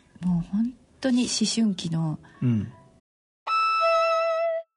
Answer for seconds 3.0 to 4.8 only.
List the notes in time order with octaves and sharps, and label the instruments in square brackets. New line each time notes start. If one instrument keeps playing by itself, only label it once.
[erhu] E6
[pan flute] E5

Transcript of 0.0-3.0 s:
う。もう本当に思春期のうん。